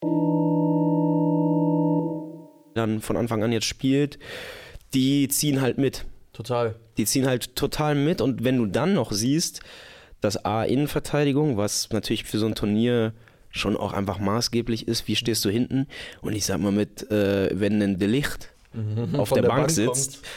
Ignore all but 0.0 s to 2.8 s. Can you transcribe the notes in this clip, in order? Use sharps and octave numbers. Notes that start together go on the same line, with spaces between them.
E3 D4 D#4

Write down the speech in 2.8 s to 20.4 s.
dann von Anfang an jetzt spielt, die ziehen halt mit. Total. Die ziehen halt total mit und wenn du dann noch siehst, dass A, Innenverteidigung, was natürlich für so ein Turnier schon auch einfach maßgeblich ist, wie stehst du hinten? Und ich sag mal mit, äh, wenn ein Delicht mhm. auf der, der, Bank, Bank sitzt